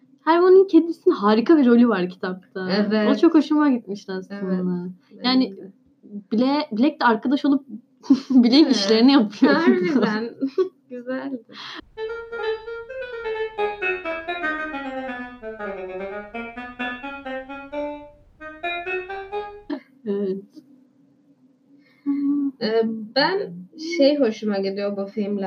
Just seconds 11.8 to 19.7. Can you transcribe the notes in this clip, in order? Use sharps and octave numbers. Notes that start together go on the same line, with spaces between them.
A4
A#4
A#4
G#4
A4
A#4
C5
B4
A#4
A4
A4
G#4
F#4
E4
F4
D#4
D#4
C#4
C4
C4
B3
B3
A3
G#3
G3
F#3
F#3
G3
G#3
A#3
B3
B3
C#4
C4
C#4
D4
D#4
F4
F#4
G4
G#4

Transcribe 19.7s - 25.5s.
evet. Ee, ben şey hoşuma gidiyor bu filmle